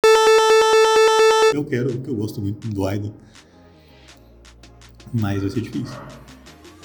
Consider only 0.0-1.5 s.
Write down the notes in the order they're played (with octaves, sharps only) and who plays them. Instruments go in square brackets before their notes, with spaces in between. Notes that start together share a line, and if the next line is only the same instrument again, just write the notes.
[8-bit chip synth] A4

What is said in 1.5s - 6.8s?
Eu quero, porque eu gosto muito do Idol. Mas vai ser difícil.